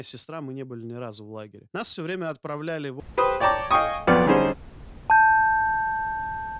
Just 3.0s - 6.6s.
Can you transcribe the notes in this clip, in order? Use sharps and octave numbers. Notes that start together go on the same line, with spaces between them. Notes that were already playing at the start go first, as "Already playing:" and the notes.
G4 B4 C5 D#6
C#5 D5 G5 A5 A#5 D6
D#5 F5 G5 G#5 C#6 D#6
B1 F2 B3 D5 F6
D3 G3 C#4 D#4 G#4 C5
A5 G6